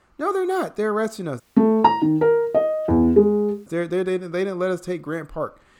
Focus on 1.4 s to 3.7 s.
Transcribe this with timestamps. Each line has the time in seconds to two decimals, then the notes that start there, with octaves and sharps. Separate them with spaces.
1.56 A3
1.84 A#5
2.02 D#3
2.21 A#4
2.54 D#5
2.88 E2
3.16 G#3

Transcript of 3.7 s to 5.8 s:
They're, they're, they, they didn't let us take Grant Park